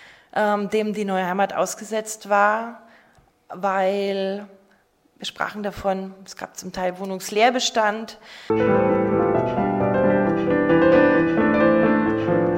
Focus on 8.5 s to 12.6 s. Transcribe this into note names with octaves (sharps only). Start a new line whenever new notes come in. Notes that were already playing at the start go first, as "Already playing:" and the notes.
Already playing: A2 A4
B4
E3 G3 B3
C5
A2 B4
G4
E3 G3 B3
F4
B2 E5
G3 D4 F5
B2 D5
C5
G3 D4
G4
E3
B3 D4
E3 B4
C5
B3 D4 B4
E3
A3 D4
D5
E3 C5
A3 D4
A2
F3 B3 D4